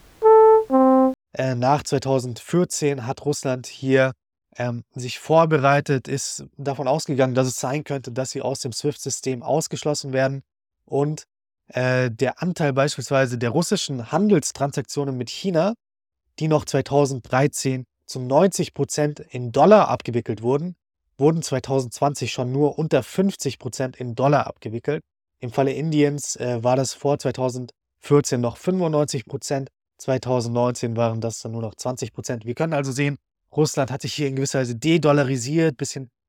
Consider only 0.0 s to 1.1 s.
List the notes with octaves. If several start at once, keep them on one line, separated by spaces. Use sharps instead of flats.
A4
C4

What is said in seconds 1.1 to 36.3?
äh, nach 2014 hat Russland hier ähm, sich vorbereitet, ist davon ausgegangen, dass es sein könnte, dass sie aus dem SWIFT-System ausgeschlossen werden und äh, der Anteil beispielsweise der russischen Handelstransaktionen mit China, die noch 2013 zu 90 Prozent in Dollar abgewickelt wurden, wurden 2020 schon nur unter 50 Prozent in Dollar abgewickelt. Im Falle Indiens äh, war das vor 2014 noch 95 Prozent, 2019 waren das dann nur noch 20 Prozent. Wir können also sehen, Russland hat sich hier in gewisser Weise de-dollarisiert, bisschen